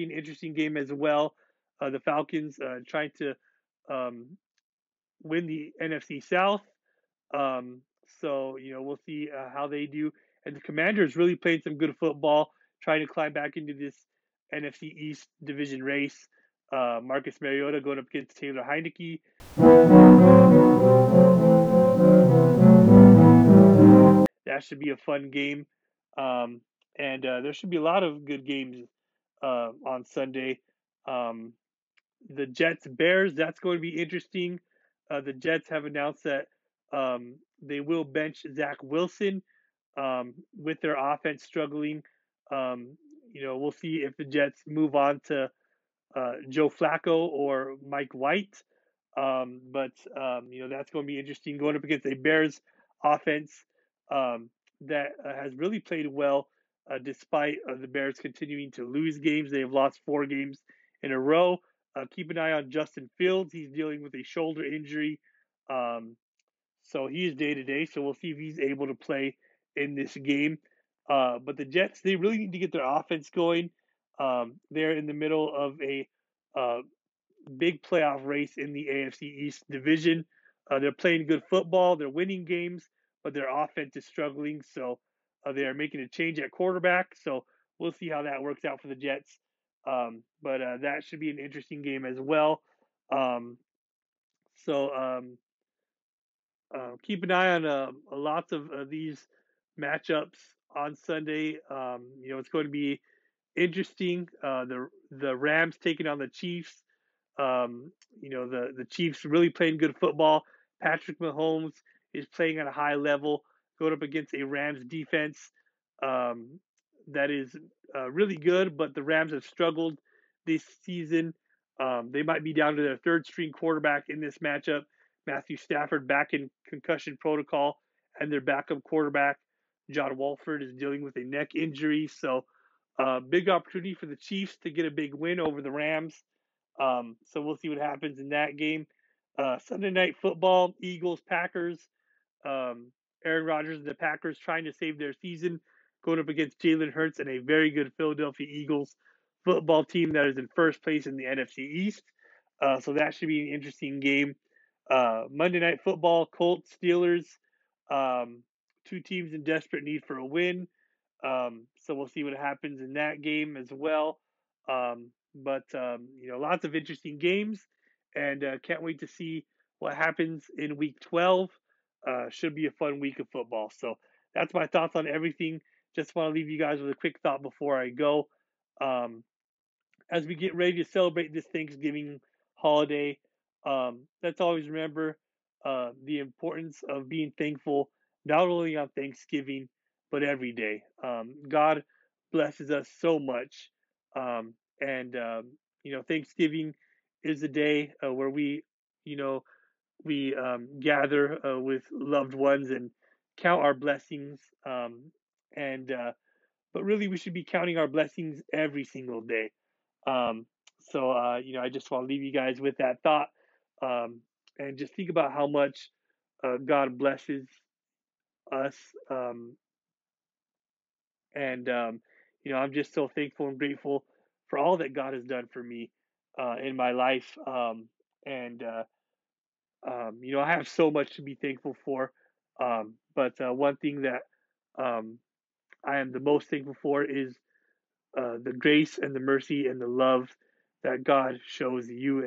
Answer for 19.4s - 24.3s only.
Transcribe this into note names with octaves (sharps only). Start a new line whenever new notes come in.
E3 B3
D#3 F#3 B3
A2 F#3 C4
D#3 F#3 B3
B2 G3 C4
C3 F#3 A3 C4
E3 A3 C4
A2 F#3 C4
D#3 F#3 C4
C3 E3 B3
C3 F#3 A3
A2 G3 B3
E3 B3
A2 E3 G3
D#3 G3 C4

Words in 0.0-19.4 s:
an interesting game as well. Uh, the Falcons uh, trying to um, win the NFC South. Um, so, you know, we'll see uh, how they do. And the Commanders really playing some good football, trying to climb back into this NFC East division race. Uh, Marcus Mariota going up against Taylor Heinicke.